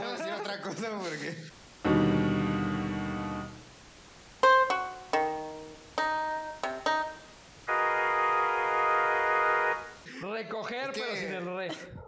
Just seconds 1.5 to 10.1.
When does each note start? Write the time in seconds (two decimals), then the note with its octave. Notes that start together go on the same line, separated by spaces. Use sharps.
1.85 D#2 B2 D3 D#3 G3
4.43 C5
4.70 F#4
5.13 D#3
5.98 D#4
6.63 C3
6.86 D#4
7.68 F#4 G#4 A#4 B4 D#5 F5